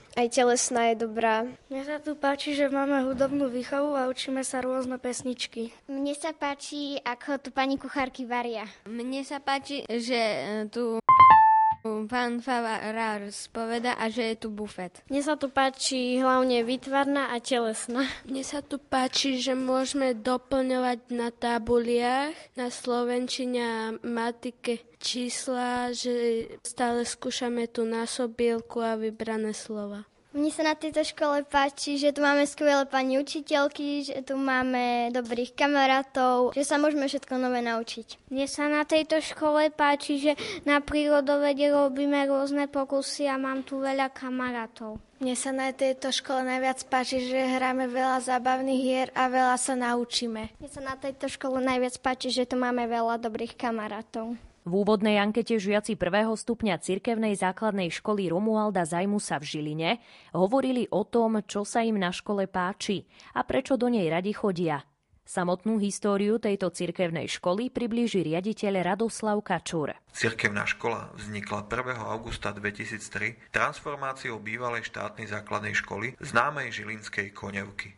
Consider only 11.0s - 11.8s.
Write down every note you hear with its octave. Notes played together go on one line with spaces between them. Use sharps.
C6
C6
A5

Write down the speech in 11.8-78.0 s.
pán Favarár spoveda a že je tu bufet. Mne sa tu páči hlavne výtvarná a telesná. Mne sa tu páči, že môžeme doplňovať na tabuliach, na slovenčine a matike čísla, že stále skúšame tú násobielku a vybrané slova. Mne sa na tejto škole páči, že tu máme skvelé pani učiteľky, že tu máme dobrých kamarátov, že sa môžeme všetko nové naučiť. Mne sa na tejto škole páči, že na prírodovede robíme rôzne pokusy a mám tu veľa kamarátov. Mne sa na tejto škole najviac páči, že hráme veľa zábavných hier a veľa sa naučíme. Mne sa na tejto škole najviac páči, že tu máme veľa dobrých kamarátov. V úvodnej ankete žiaci prvého stupňa cirkevnej základnej školy Romualda Zajmusa v Žiline hovorili o tom, čo sa im na škole páči a prečo do nej radi chodia. Samotnú históriu tejto cirkevnej školy priblíži riaditeľ Radoslav Kačúr. Cirkevná škola vznikla 1. augusta 2003 transformáciou bývalej štátnej základnej školy známej Žilinskej konevky.